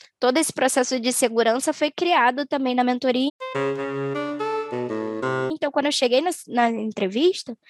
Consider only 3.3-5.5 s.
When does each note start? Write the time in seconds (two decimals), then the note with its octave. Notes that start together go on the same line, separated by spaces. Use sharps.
3.41 C5
3.54 C#3
3.77 C#3
4.15 D4
4.40 A4
4.72 B2
4.89 A2
5.22 C3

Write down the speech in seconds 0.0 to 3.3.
todo esse processo de segurança foi criado também na mentoria.